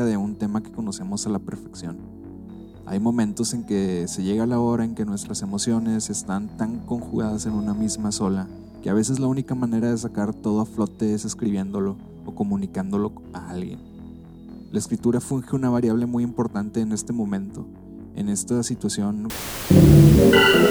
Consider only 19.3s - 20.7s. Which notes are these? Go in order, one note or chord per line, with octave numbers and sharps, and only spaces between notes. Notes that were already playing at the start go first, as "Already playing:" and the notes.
F#2 D3 E3 F#3 C4
D2 G#2 E3
G3 A#3 C#4
G4 A4 B5 F6 F#6
F3 G#3 B3 E5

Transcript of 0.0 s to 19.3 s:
de un tema que conocemos a la perfección. Hay momentos en que se llega la hora en que nuestras emociones están tan conjugadas en una misma sola que a veces la única manera de sacar todo a flote es escribiéndolo o comunicándolo a alguien. La escritura funge una variable muy importante en este momento, en esta situación